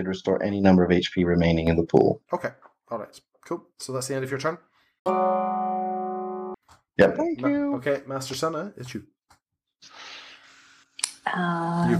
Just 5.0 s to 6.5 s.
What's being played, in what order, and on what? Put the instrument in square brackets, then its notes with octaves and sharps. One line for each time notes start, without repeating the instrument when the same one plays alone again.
[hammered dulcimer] F#3 G#3 D5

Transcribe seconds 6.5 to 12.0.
Yep. Thank Ma- you. okay, Master Senna, it's you. Uh, You've